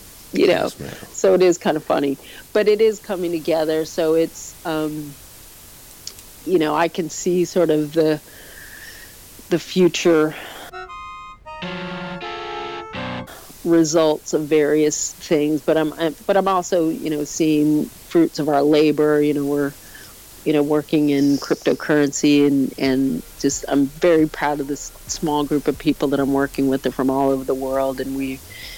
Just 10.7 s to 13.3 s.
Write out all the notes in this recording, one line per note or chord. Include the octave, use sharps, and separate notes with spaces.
F#4 F5 E6
C6 D#6
D#5 A#5
F3 F#3 C#5 F5 A5
F4 G#4 A4
F#2 B2 D4 C5 C#6